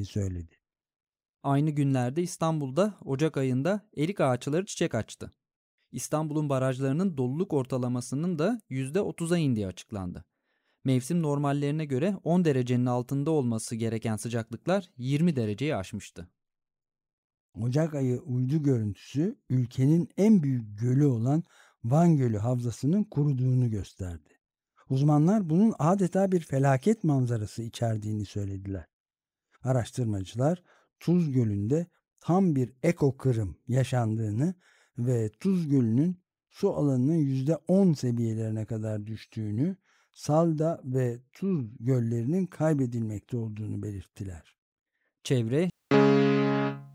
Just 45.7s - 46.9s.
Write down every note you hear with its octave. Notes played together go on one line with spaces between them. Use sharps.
C#3 G#3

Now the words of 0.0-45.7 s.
söyledi. Aynı günlerde İstanbul'da Ocak ayında erik ağaçları çiçek açtı. İstanbul'un barajlarının doluluk ortalamasının da %30'a indiği açıklandı. Mevsim normallerine göre 10 derecenin altında olması gereken sıcaklıklar 20 dereceyi aşmıştı. Ocak ayı uydu görüntüsü ülkenin en büyük gölü olan Van Gölü havzasının kuruduğunu gösterdi. Uzmanlar bunun adeta bir felaket manzarası içerdiğini söylediler. Araştırmacılar Tuz Gölü'nde tam bir eko kırım yaşandığını ve Tuz Gölü'nün su alanının %10 seviyelerine kadar düştüğünü, Salda ve Tuz göllerinin kaybedilmekte olduğunu belirttiler. Çevre,